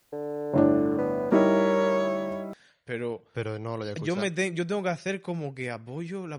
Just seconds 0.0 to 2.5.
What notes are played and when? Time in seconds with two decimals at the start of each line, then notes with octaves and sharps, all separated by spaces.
0.13 D3
0.54 G1 A2 D4
0.98 B3
1.32 G3 D#4 E4 A#4 C#5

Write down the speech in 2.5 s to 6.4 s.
Pero Pero no lo yo, me te- yo tengo que hacer como que apoyo la